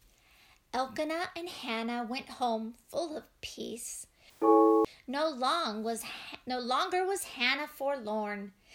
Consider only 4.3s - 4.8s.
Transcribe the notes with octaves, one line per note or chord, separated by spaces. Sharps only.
E4 A4 C#5 G#5 C#6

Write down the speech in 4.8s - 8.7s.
No long was no longer was Hannah forlorn.